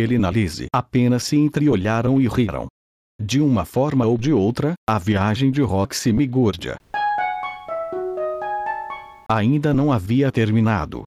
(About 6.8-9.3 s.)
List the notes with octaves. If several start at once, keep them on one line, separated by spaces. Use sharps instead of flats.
G#5
F#5
C#6
E5
F#4
D#5
G#5
A5
C#6